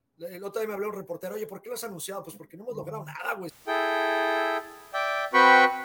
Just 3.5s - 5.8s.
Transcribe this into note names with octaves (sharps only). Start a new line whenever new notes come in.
E4 G#4 A4 G5
D5 E5 G5
C4 F#4 B4 G5 B5 C#6